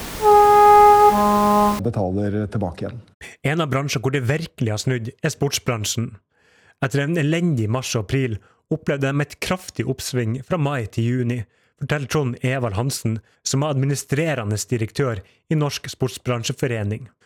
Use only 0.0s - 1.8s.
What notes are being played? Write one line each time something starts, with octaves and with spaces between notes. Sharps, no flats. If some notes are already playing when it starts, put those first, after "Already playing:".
G#4
G#3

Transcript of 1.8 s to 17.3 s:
betaler tilbake igjen. En av bransjene hvor det virkelig har snudd, er sportsbransjen. Etter en elendig mars og april opplevde de et kraftig oppsving fra mai til juni forteller Trond Evald Hansen, som er administrerende direktør i Norsk Sportsbransjeforening.